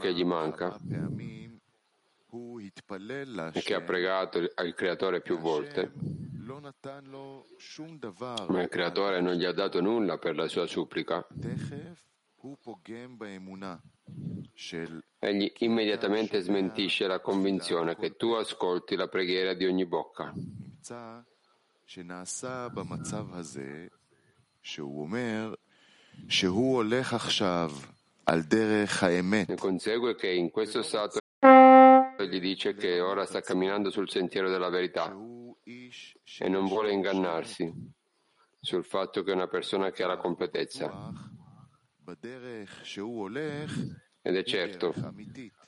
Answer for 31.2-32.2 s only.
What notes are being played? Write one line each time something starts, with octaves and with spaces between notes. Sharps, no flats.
C4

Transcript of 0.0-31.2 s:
che gli manca che ha pregato il Creatore più volte, ma il Creatore non gli ha dato nulla per la sua supplica. Egli immediatamente smentisce la convinzione che tu ascolti la preghiera di ogni bocca. Ne consegue che in questo stato